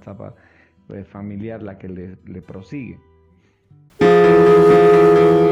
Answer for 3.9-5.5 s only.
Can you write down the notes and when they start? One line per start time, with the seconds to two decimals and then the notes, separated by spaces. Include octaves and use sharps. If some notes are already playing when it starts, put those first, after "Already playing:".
4.00 F3 G#4
4.24 E3
4.46 E3
4.70 F3
4.93 E3
5.16 E3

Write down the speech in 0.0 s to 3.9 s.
etapa eh, familiar la que le, prosigue.